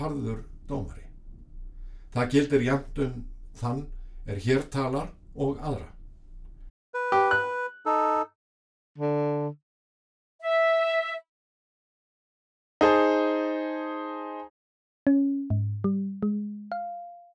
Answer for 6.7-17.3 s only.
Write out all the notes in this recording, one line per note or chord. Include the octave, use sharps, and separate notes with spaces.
B4
G4
F#6
D#4 A4
D3
E5
D#4 G#4 C5 A5
C#4
G#2
G3
G#3
F5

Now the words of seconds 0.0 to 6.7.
harður dómari. Það gildir jæmtun þann er hér talar og aðra.